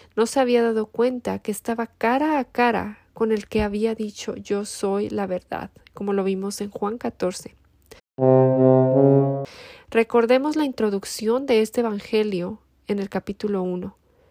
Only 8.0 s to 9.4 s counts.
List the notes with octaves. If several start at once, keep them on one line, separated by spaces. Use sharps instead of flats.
C3
C3
C#3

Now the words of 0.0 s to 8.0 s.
no se había dado cuenta que estaba cara a cara con el que había dicho yo soy la verdad, como lo vimos en Juan 14.